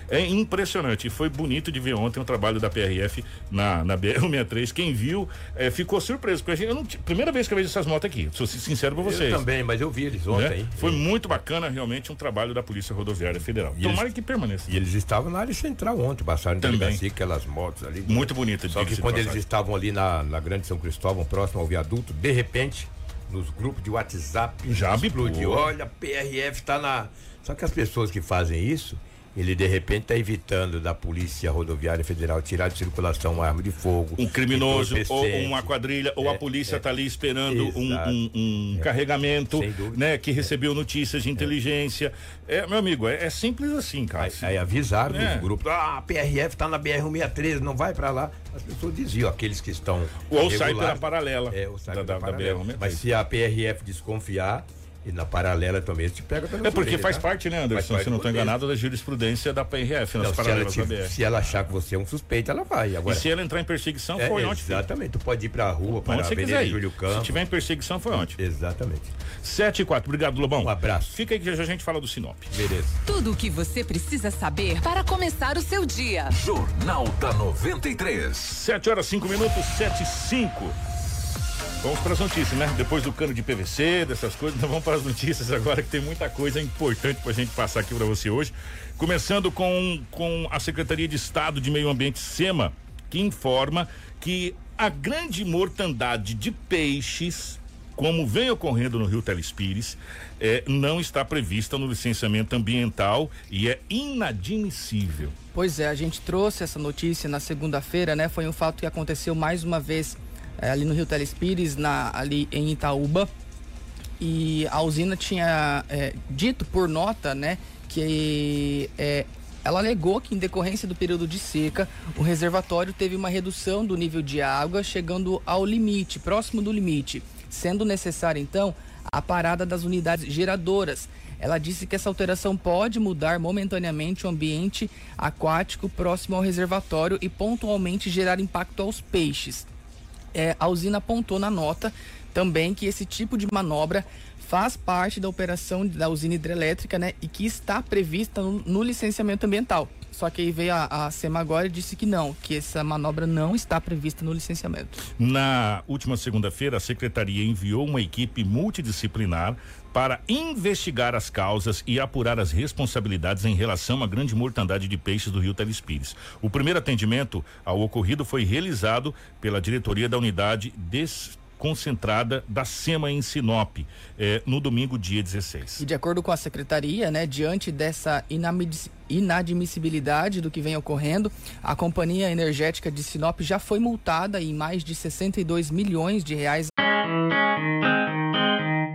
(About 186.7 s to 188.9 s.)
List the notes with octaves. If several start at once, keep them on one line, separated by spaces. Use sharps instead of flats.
G#3 C#4
E3
G#3 C#4
D#3
G#3 C4
D#3
G#3 C4
D#3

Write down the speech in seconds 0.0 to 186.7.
É impressionante. Foi bonito de ver ontem o trabalho da PRF na, na BR-63. Quem viu é, ficou surpreso. Porque eu não, primeira vez que eu vejo essas motos aqui, sou sincero pra vocês. Eu também, mas eu vi eles né? ontem. Foi E- muito bacana, realmente, um trabalho da Polícia Rodoviária Federal. E Tomara eles- que permaneça. E eles estavam na área central ontem, passaram Também. delegacia, aquelas motos ali. Muito bonita, Só diga-se que quando eles estavam ali na, na Grande São Cristóvão, próximo ao viaduto, de repente, nos grupos de WhatsApp, Já explodiu. Olha, PRF está na. Só que as pessoas que fazem isso, ele de repente está evitando da Polícia Rodoviária Federal tirar de circulação uma arma de fogo. um criminoso ou uma quadrilha ou a É, polícia é. tá ali esperando um, um- um carregamento, Sem dúvida. né, que recebeu notícias de inteligência. É, meu amigo, é, é simples assim, cara. Aí, avisaram É. nos grupos, ah, a PRF tá na BR-163, não vai pra lá. As pessoas diziam, aqueles que estão. Ou sai pela paralela. É, ou sai da, pela da, da paralela. BR-163. Mas se a PRF desconfiar, e na paralela também, te pega pela É porque orelha, faz tá? parte, né, Anderson? Se não do estou enganado, da jurisprudência da PRF, nas Não, se, ela te- se ela achar que você é um suspeito, ela vai. E Agora, se ela entrar em perseguição, é, foi ontem. Exatamente, tu pode ir pra rua, para Onde a você Avenida. Júlio Se Campos. tiver em perseguição, foi ontem. Exatamente. 7 e 4. Obrigado, Lobão. Um abraço. Fica aí que já a gente fala do Sinop. Beleza. Tudo o que você precisa saber para começar o seu dia. Jornal da 93. 7 horas 5 minutos, 7 e 5. Vamos para as notícias, né? Depois do cano de PVC, dessas coisas, então vamos para as notícias agora que tem muita coisa importante para a gente passar aqui para você hoje. Começando com, com a Secretaria de Estado de Meio Ambiente, SEMA, que informa que a grande mortandade de peixes, como vem ocorrendo no Rio Telespires, eh, não está prevista no licenciamento ambiental e é inadmissível. Pois é, a gente trouxe essa notícia na segunda-feira, né? Foi um fato que aconteceu mais uma vez eh, ali no Rio Telespires, na, ali em Itaúba. E a usina tinha eh, dito por nota, né, que eh, ela alegou que em decorrência do período de seca, o reservatório teve uma redução do nível de água, chegando ao limite, próximo do limite, sendo necessária então a parada das unidades geradoras. Ela disse que essa alteração pode mudar momentaneamente o ambiente aquático próximo ao reservatório e pontualmente gerar impacto aos peixes. É, a usina apontou na nota também que esse tipo de manobra faz parte da operação da usina hidrelétrica, né, e que está prevista no, no licenciamento ambiental. Só que aí veio a, a SEMA agora e disse que não, que essa manobra não está prevista no licenciamento. Na última segunda-feira, a secretaria enviou uma equipe multidisciplinar para investigar as causas e apurar as responsabilidades em relação à grande mortandade de peixes do Rio Telespires. O primeiro atendimento ao ocorrido foi realizado pela diretoria da unidade desconcentrada da SEMA em Sinop, eh, no domingo, dia 16. E de acordo com a secretaria, né, diante dessa inadmissibilidade do que vem ocorrendo, a companhia energética de Sinop já foi multada em mais de 62 milhões de reais